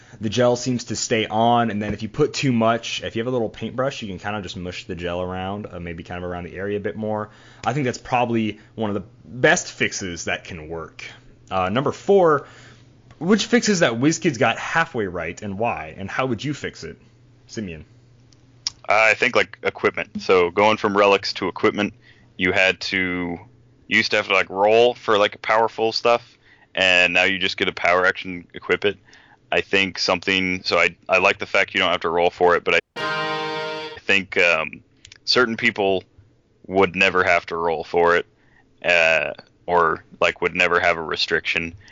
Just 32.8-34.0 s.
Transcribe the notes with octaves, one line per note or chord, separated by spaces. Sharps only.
G#2 D#3 G#3 A#4 G5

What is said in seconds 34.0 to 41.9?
think um, certain people would never have to roll for it, uh, or like would never have a restriction,